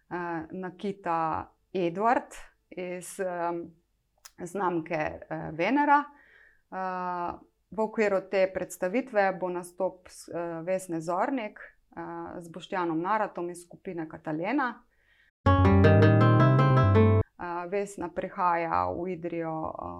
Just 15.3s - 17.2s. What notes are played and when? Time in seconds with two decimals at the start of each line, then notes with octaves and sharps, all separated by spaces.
15.46 F#2 C#4
15.58 F#2
15.65 G3
15.72 F#2
15.83 G2 D#3
15.97 G#2
16.02 D#3
16.09 A2
16.21 A#2 C4
16.39 C3 E4
16.58 C#3 C4
16.70 C3
16.77 E4
16.83 G2
16.95 A3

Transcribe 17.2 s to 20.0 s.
Vesna prihaja v Idrijo,